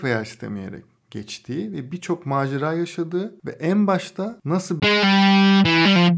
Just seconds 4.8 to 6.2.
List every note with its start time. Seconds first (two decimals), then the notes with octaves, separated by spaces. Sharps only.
4.84 G#3
5.04 G3
5.65 E3
5.85 G3
5.96 F3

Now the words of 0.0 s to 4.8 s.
veya istemeyerek geçtiği ve birçok macera yaşadığı ve en başta nasıl